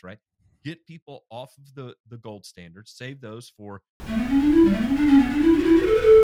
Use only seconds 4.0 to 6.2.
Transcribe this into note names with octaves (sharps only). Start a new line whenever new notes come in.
A3
B3
C#4
D4
E4
G3
A3
B3
C#4
D4
C#4
B3
D4
E4
D4
F#4
E4
F#4
B4
A4
B4
A4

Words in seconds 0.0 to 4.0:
Right, get people off of the the gold standard, save those for